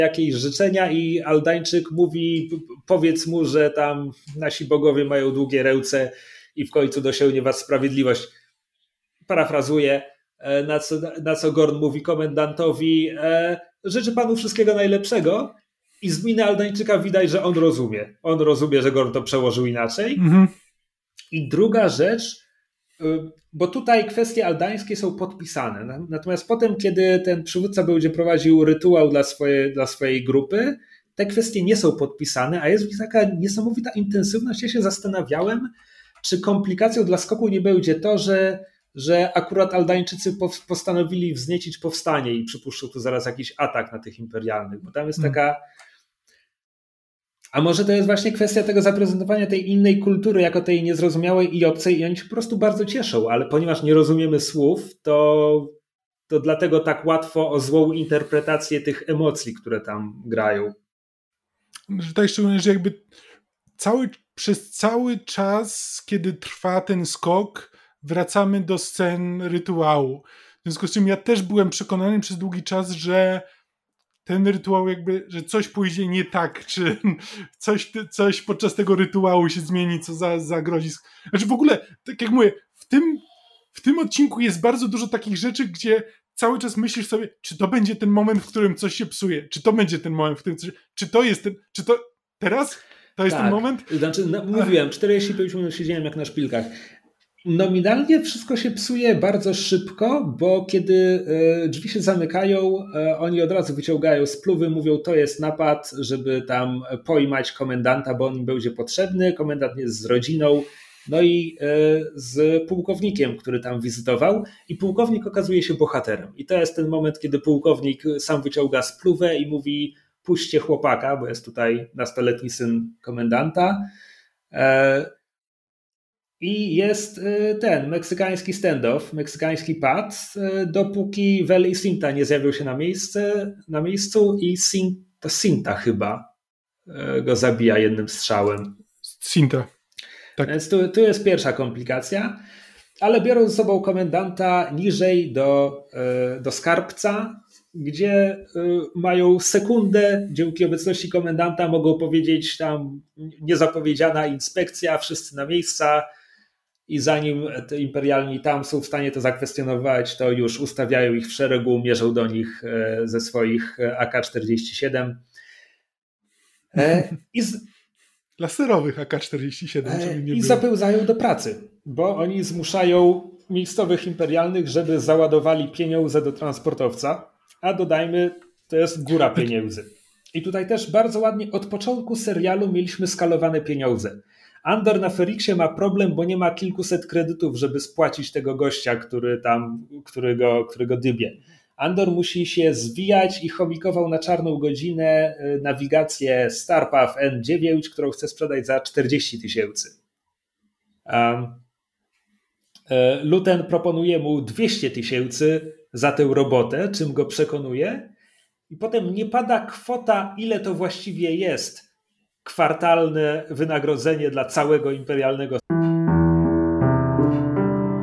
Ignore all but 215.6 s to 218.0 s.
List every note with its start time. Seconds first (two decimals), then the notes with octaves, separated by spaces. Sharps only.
215.70 E3
216.07 E2
216.45 E2
216.81 C3
217.18 D3
217.56 G3